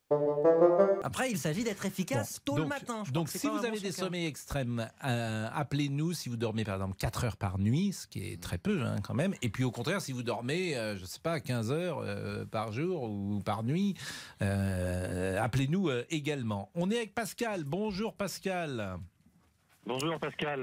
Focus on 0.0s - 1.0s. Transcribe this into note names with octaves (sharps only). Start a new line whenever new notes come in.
D3
D3
E3
F3
G3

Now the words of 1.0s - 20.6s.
Après, il s'agit d'être efficace tôt le matin. donc, si vous avez des sommeils extrêmes, euh, appelez-nous si vous dormez par exemple 4 heures par nuit, ce qui est très peu hein, quand même. Et puis au contraire, si vous dormez, euh, je ne sais pas, 15 heures euh, par jour ou par nuit, appelez-nous également. On est avec Pascal. Bonjour Pascal. Bonjour Pascal.